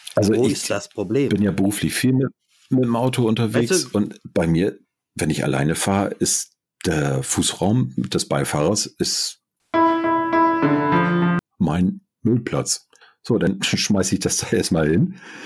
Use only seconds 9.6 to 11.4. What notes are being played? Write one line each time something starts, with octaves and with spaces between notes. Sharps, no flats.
E4
E4
E4
D3
F3
F3